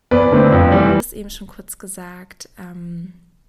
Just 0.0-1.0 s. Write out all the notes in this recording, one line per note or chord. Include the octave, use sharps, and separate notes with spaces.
E2 B4 D5
D3 A3 C4
F2
E3 G3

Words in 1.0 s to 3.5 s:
es eben schon kurz gesagt, ähm,